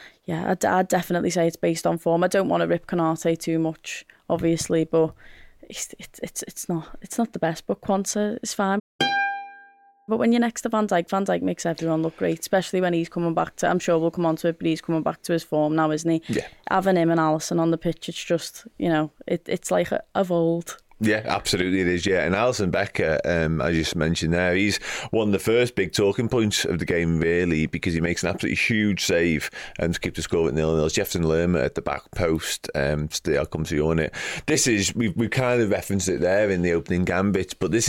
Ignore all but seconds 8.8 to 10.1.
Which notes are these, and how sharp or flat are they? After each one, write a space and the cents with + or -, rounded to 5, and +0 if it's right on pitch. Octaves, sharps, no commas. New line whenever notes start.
G5 +30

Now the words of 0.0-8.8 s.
yeah, I'd, I'd definitely say it's based on form. I don't want to rip Konate too much, obviously, but. it's, it's, it's, it's, not, it's not the best, but Quanta is fine.